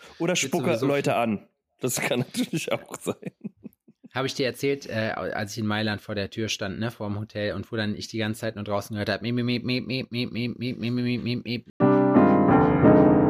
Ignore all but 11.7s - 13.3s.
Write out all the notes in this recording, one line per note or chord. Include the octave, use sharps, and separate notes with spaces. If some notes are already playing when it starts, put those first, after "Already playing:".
C3 G3 D4
G2 D#3 G#3 C4 F4
F1 D#2 D3
F1 F2 D3 G#3 D#4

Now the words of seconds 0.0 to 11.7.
Oder spucke Leute an. Das kann natürlich auch sein. Habe ich dir erzählt, äh, als ich in Mailand vor der Tür stand, ne, vor dem Hotel und wo dann ich die ganze Zeit nur draußen gehört habe, miep, miep, miep, miep, miep, miep, miep, miep, miep, miep.